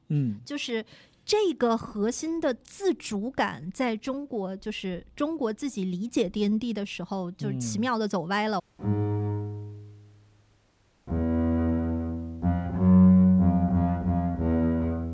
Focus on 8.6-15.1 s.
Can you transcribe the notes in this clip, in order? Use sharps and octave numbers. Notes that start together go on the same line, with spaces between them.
G#2
E2
F2
F#2
F2
F2
F2
E2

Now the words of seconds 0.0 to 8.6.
嗯，就是 这个核心的自主感，在中国就是中国自己理解 D N D 的时候，就是奇妙的走歪了。